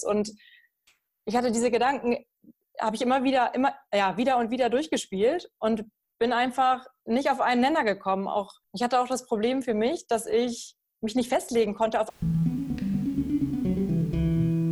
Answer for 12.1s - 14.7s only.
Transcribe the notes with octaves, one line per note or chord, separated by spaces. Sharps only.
D2 E3
E3
D3 B3
C#4
D2 B3
G3
D3 B3
C#4
D2 C#4
D4
C#3 C#4
B3
D2 F#3
G3
C#3 E3
D3
C#2 E3
B2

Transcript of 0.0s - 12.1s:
Und ich hatte diese Gedanken, habe ich immer wieder, immer, ja, wieder und wieder durchgespielt und bin einfach nicht auf einen Nenner gekommen. Auch ich hatte auch das Problem für mich, dass ich mich nicht festlegen konnte auf